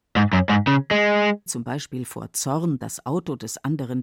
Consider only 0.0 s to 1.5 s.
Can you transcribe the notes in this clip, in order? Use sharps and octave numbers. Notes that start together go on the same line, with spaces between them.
G#2
F#2
G#2
C#3
G#3